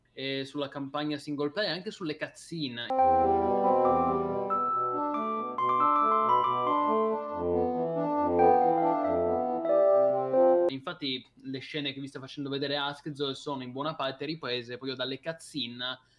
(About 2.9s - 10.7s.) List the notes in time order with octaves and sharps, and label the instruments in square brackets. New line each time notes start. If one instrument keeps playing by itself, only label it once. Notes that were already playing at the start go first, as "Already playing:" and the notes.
Already playing: [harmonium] C4
[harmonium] E2 [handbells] G5
[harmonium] G3
[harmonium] B2 [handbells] G5
[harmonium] C4 [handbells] B5
[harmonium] E2 [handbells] D6
[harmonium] G3
B2
[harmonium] B2 [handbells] E6
[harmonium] B2
D4
[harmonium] A3 [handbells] D6
[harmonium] B2
[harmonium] B2 [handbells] C6
[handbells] D6
[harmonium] D4 [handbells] E6
[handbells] D6
[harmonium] A3
[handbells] C6
[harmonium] B2
[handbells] B5
[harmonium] B2 [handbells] D6
[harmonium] D4 [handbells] C6
[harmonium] A3
D4
F2
B3
E3
D4
F2
[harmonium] B3 [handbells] G5
[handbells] G5
[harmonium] E3 [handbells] F5
[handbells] F5
[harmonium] D4 [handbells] E5
[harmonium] F2 [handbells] E5
[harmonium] B3
E3
[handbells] E5
[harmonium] G4 [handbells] D5
[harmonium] C3
C4
[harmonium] F3 [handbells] C5